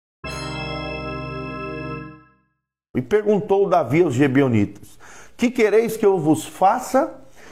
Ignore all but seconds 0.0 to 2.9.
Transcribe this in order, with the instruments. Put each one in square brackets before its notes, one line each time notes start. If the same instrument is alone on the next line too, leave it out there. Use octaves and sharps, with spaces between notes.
[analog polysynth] C2 D#3 C6 E6 G#6 E7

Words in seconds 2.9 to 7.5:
E perguntou Davi aos Gebionitas: Que quereis que eu vos faça?